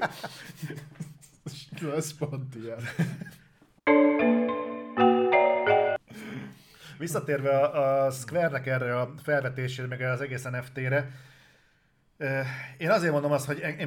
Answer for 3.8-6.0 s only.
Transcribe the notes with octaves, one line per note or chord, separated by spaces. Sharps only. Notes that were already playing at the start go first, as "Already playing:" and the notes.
D4 A4 C#5 D5 A5 C6
A#3 B4 E5
C6
A#3 F#4 B4 F#5 G5
C#5 D5 E5 G5 A#5
G#4 D5 D#5 F#5 G5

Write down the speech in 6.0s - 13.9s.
Visszatérve a, a Square-nek erre a felvetésére, meg az egész NFT-re, én azért mondom azt, hogy